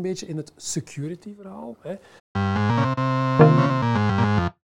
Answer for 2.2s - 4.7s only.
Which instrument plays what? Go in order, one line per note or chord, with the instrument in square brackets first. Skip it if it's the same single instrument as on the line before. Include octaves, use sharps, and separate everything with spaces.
[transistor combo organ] G2
G#2
A#2
C#3
C3
C3
[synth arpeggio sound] D#3 A#3 F4
[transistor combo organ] C#3
C3
A#2
G#2
G2
A#2
G#2
F2